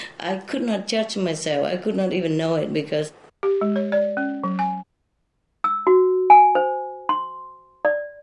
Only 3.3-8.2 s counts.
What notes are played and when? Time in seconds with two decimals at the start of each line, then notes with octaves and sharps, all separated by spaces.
3.43 G4
3.61 G#3
3.76 C#5
3.92 D5
4.17 C#4
4.44 F#3
4.59 G#5
5.64 E6
5.87 F#4
6.30 G#5
6.55 C5
7.09 C6
7.85 D5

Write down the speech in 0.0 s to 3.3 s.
I could not judge myself. I could not even know it because